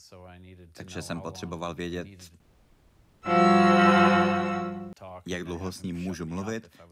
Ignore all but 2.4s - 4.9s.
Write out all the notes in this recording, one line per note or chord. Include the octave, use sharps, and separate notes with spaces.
G2 F3 F#4 E6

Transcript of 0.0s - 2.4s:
Takže jsem potřeboval vědět,